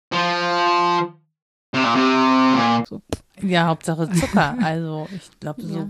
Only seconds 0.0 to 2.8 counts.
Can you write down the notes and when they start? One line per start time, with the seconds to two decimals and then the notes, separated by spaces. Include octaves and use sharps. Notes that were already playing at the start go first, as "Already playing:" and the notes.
0.12 F3
1.74 C3
1.84 A#2
1.95 C3
2.54 A#2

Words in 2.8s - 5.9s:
So. Ja, Hauptsache Zucker. Also ich glaube, so ja.